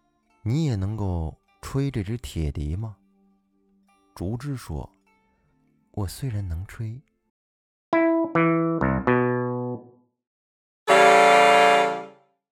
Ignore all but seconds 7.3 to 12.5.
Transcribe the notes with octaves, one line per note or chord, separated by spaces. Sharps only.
E4
E3
C2
B2
C#3 E3 G3 G4 A4 F5